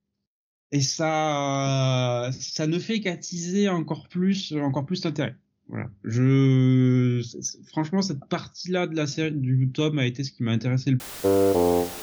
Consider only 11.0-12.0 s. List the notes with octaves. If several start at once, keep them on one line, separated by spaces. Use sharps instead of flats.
G2
F2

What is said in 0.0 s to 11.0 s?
Et ça, ça ne fait qu'attiser encore plus, encore plus d'intérêt. Voilà. Je, franchement, cette partie-là de la série du tome a été ce qui m'a intéressé le